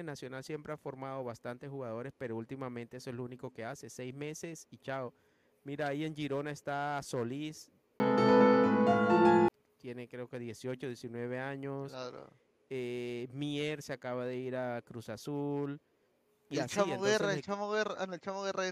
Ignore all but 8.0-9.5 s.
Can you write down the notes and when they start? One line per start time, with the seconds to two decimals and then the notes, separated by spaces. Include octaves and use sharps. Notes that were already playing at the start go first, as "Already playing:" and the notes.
Already playing: C3 G#3 A4 B4
8.17 C3 A4
8.28 B4
8.40 G#3 A4
8.53 B4
8.64 A2 B4
8.87 A2 F5
9.10 F3 A5
9.25 G#5